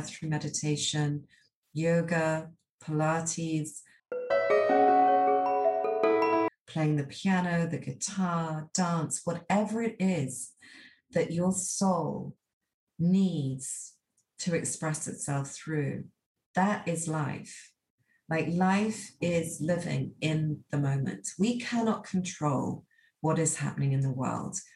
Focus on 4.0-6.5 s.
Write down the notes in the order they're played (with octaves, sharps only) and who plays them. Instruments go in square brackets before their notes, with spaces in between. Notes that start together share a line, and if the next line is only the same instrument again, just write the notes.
[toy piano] B4
[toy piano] C#5 [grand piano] E5
[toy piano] G#4 [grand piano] D#5
[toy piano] C#4 [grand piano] F#4
[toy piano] C#4 [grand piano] F#4
[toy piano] C#5
G#4
B5
E5
A4
[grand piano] E4 [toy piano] A4
[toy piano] B5
[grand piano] E4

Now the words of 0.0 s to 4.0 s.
through meditation, yoga, Pilates,